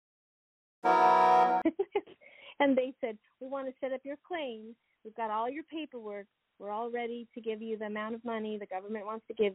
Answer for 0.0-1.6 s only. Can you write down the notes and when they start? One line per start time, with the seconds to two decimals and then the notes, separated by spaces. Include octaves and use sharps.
0.84 F#3 B3 E4 A#4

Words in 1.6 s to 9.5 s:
and they said, we want to set up your claim. We've got all your paperwork. We're all ready to give you the amount of money the government wants to give